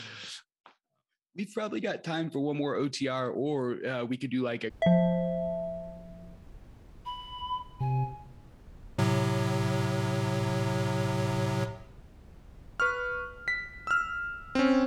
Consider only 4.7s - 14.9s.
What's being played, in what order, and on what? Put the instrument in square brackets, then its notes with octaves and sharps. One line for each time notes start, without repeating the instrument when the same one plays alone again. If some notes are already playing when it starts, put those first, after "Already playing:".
[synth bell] F3 E5
[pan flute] B5
[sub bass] C3 [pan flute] G#5
[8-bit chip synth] A2 C3 F#3
[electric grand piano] B4 C#6 F6
B6
E6 F6
C4 C#4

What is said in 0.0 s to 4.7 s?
We've probably got time for one more OTR, or uh, we could do like a